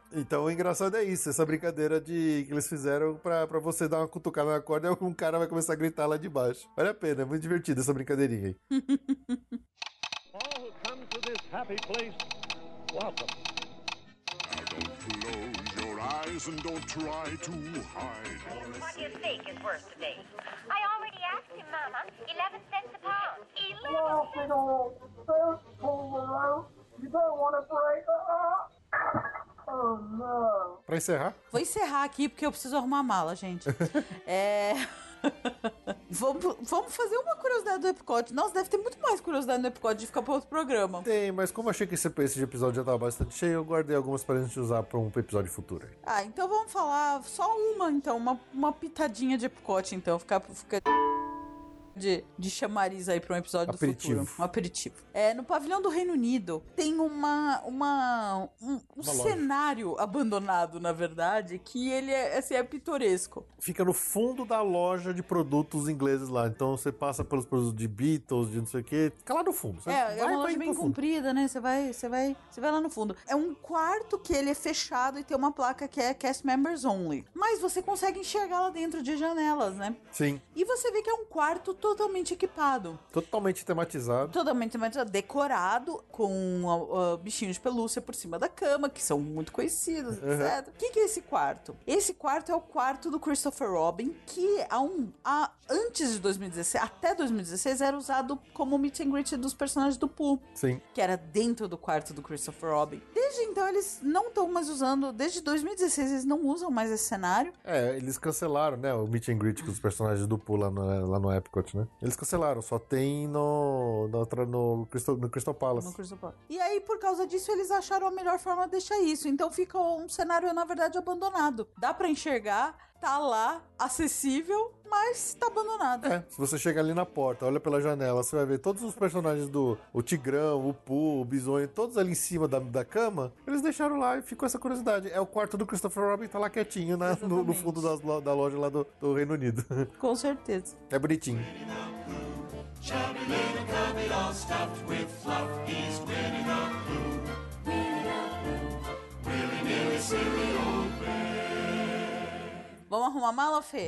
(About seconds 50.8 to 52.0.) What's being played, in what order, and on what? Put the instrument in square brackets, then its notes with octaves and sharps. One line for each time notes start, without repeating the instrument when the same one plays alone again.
[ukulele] D4 E4 A4 B5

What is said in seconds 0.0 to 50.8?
Então o engraçado é isso, essa brincadeira de que eles fizeram pra, pra você dar uma cutucada na corda e um cara vai começar a gritar lá de baixo. Vale a pena, é muito divertido essa brincadeirinha aí. All who come to this happy place, welcome. Now don't close your eyes and don't try to hide. What do you think is worth today? I already asked him, Mama. Eleven cents a pound. Eleven rope. You don't want to break. Oh, no. Pra encerrar, Vou encerrar aqui porque eu preciso arrumar a mala, gente. é. Vamos, vamos fazer uma curiosidade do Epcot. Nossa, deve ter muito mais curiosidade no Epcot de ficar para outro programa. tem, mas como eu achei que esse, esse episódio já tava bastante cheio, eu guardei algumas pra gente usar pra um episódio futuro. Ah, então vamos falar só uma, então, uma, uma pitadinha de Epcot, então, fica, fica